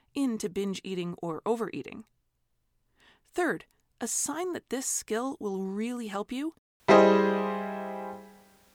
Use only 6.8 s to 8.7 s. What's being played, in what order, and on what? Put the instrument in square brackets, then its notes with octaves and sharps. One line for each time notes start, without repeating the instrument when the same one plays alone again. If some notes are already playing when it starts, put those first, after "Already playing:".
[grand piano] G3 E4 G4 G#4 C5 D#5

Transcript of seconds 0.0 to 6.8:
into binge eating or overeating. Third, a sign that this skill will really help you